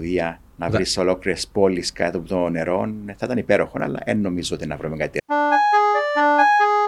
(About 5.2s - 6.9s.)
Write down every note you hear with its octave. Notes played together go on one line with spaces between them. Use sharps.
D4
G#5
G#4
D5
D4
G#5
G#4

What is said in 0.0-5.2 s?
Δία, να Δα- βρεις ολόκληρες πόλεις κάτω από το νερό, ε, θα ήταν υπέροχο, αλλά δεν νομίζω ότι να βρούμε κάτι